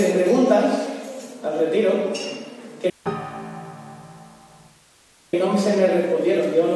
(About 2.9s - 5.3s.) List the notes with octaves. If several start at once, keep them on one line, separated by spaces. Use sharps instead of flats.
A1 D3 G4 D#6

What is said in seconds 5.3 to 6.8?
no se me respondieron, Dios no